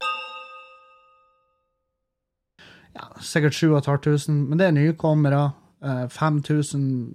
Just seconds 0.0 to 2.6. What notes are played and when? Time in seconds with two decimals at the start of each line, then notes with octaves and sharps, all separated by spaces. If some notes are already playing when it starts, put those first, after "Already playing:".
0.01 C5 A5 D#6 E7 F7